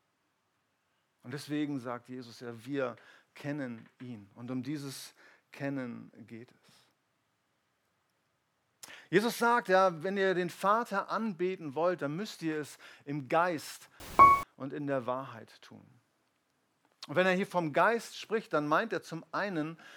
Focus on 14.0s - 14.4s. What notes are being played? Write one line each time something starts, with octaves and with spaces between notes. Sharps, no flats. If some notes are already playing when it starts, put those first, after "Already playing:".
C#6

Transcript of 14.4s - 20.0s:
und in der Wahrheit tun. Und wenn er hier vom Geist spricht, dann meint er zum einen,